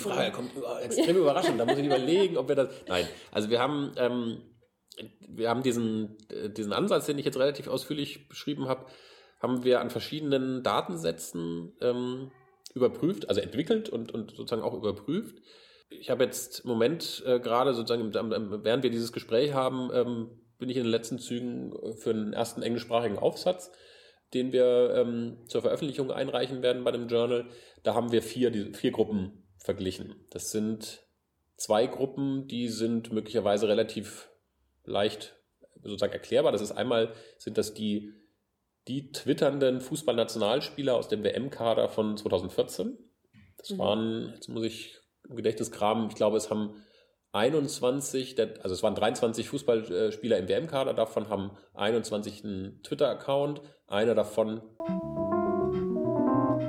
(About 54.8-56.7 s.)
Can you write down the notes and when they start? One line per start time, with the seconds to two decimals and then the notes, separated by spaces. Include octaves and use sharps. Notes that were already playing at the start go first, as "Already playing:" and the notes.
Already playing: E4
54.88 F#3
55.03 D2
55.16 G2 E4
55.32 G#3 F4
55.46 G2 F#4
55.61 C#2 F#4
55.75 F#3
55.90 A#3
55.96 D#4
56.04 B2 E4
56.16 B3 D4
56.27 C4
56.34 B2 C#4
56.48 B2 D#4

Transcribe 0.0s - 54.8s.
Oh, die Frage kommt extrem überraschend, da muss ich überlegen, ob wir das. Nein, also wir haben, ähm, wir haben diesen, äh, diesen Ansatz, den ich jetzt relativ ausführlich beschrieben habe, haben wir an verschiedenen Datensätzen ähm, überprüft, also entwickelt und, und sozusagen auch überprüft. Ich habe jetzt im Moment äh, gerade sozusagen, während wir dieses Gespräch haben, ähm, bin ich in den letzten Zügen für einen ersten englischsprachigen Aufsatz, den wir ähm, zur Veröffentlichung einreichen werden bei dem Journal. Da haben wir vier, die, vier Gruppen verglichen. Das sind zwei Gruppen, die sind möglicherweise relativ leicht sozusagen erklärbar. Das ist einmal sind das die die twitternden Fußballnationalspieler aus dem WM-Kader von 2014. Das mhm. waren, jetzt muss ich im Gedächtnis graben, ich glaube, es haben 21, also es waren 23 Fußballspieler im WM-Kader, davon haben 21 einen Twitter-Account, einer davon